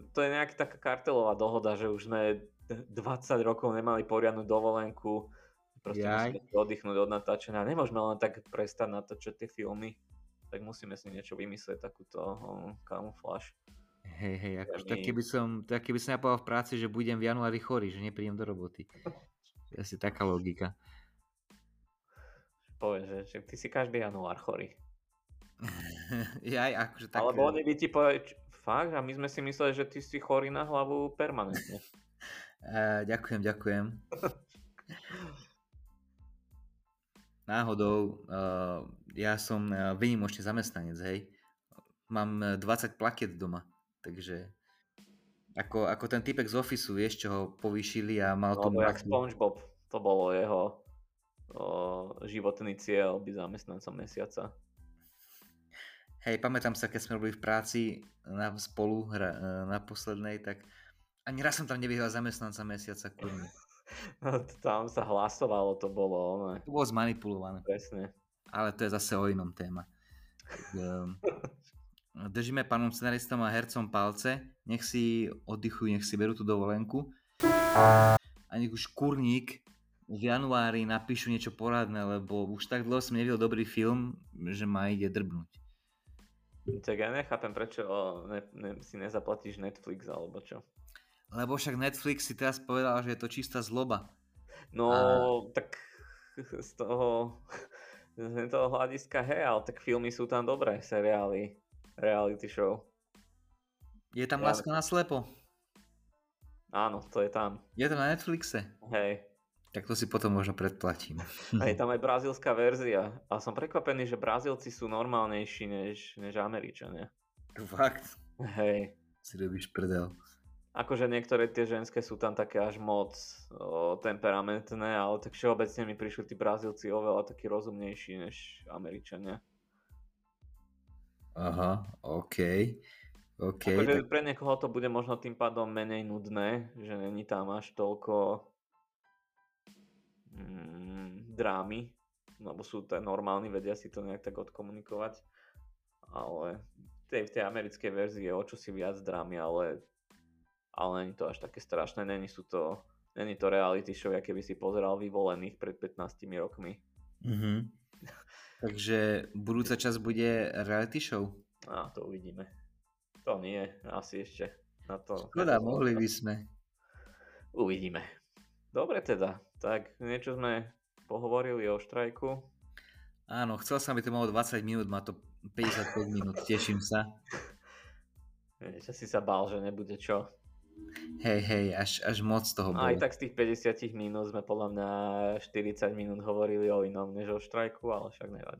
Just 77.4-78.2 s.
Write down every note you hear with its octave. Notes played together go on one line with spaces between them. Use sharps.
E4
A2